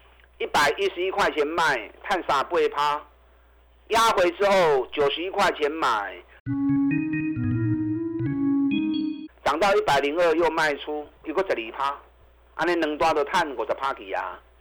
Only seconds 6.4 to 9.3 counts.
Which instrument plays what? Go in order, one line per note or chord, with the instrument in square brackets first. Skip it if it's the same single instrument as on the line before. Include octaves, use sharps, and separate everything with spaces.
[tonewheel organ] B2 [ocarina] C#4
[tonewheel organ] C#3
[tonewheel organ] D#3 [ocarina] D#4
[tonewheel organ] D#3
[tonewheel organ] A#2 [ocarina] B3
[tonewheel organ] G#2
[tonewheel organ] A#2 [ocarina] E4
[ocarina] D#4
E4
[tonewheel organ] B2
[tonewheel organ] C#3 [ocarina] C#4
[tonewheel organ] G#3 [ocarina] D#4
[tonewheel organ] C#4